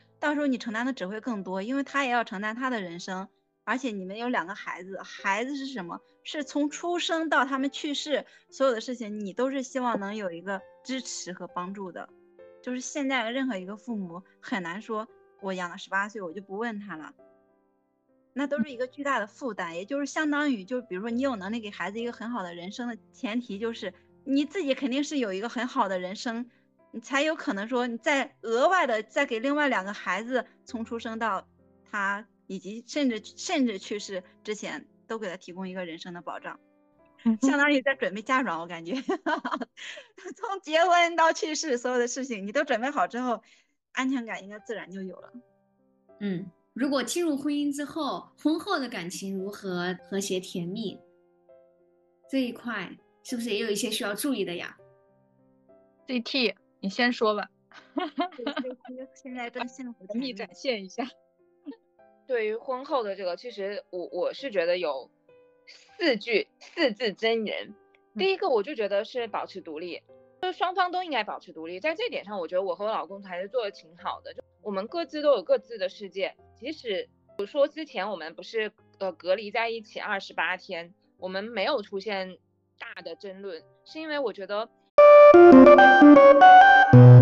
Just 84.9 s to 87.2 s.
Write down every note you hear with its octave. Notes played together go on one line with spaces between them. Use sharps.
D5
F4
C4
D5
G5
D4
C#5
F#5
G5
B2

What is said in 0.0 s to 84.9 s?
到时候你承担的只会更多，因为他也要承担他的人生，而且你们有两个孩子，孩子是什么？是从出生到他们去世，所有的事情你都是希望能有一个支持和帮助的。就是现在任何一个父母很难说，我养了十八岁我就不问他了，那都是一个巨大的负担。也就是相当于，就比如说你有能力给孩子一个很好的人生的前提就是。你自己肯定是有一个很好的人生，你才有可能说你再额外的再给另外两个孩子从出生到他以及甚至甚至去世之前都给他提供一个人生的保障，相当于在准备嫁妆。我感觉从结婚到去世所有的事情你都准备好之后，安全感应该自然就有了。嗯，如果进入婚姻之后，婚后的感情如何和谐甜蜜这一块？是不是也有一些需要注意的呀？CT，你先说吧。现在正幸福， 秘展现一下。对于婚后的这个，其实我我是觉得有四句四字真言。第一个，我就觉得是保持独立，就是双方都应该保持独立。在这点上，我觉得我和我老公还是做的挺好的。就我们各自都有各自的世界，即使比如说之前我们不是呃隔离在一起二十八天，我们没有出现。大的争论是因为我觉得